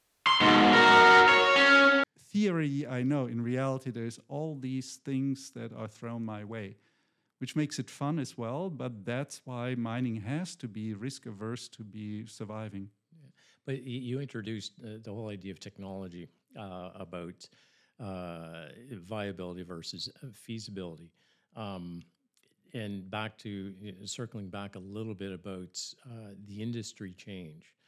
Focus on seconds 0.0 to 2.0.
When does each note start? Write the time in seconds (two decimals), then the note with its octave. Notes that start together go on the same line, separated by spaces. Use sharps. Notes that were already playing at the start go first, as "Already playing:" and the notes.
0.27 C6
0.41 G#2 B2
0.73 F#4 A#4
1.29 C#5
1.56 C#4